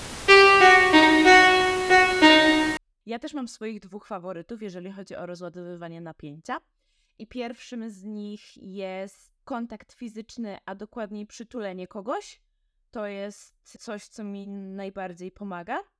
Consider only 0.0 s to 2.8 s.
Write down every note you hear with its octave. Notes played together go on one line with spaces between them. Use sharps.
G4
F#4
D#4
F#4
F#4
D#4